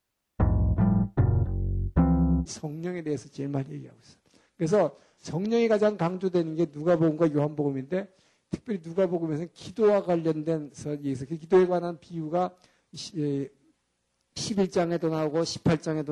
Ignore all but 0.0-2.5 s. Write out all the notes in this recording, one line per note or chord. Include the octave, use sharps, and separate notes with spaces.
A#1 E2 G#2
G1 A2 F3 G3
D#1 F#2 A#2 C#3
F#1
C#2 E3 F3 C4